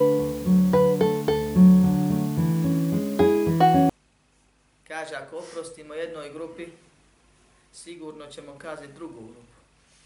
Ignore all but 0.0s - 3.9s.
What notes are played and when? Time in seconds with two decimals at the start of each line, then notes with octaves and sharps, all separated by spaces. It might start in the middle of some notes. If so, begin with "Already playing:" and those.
Already playing: D3 A3 B4
0.19 D2
0.45 F#3
0.73 D3 B4
1.01 A3 A4
1.28 D2 A4
1.55 F#3
1.83 D3
2.10 A3
2.37 E3
2.64 C#4
2.92 G#3
3.19 E4 G#4
3.47 E3
3.60 F#4
3.74 C#4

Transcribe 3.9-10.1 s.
Kaže, ako oprostimo jednoj grupi, sigurno ćemo kazniti drugu grupu.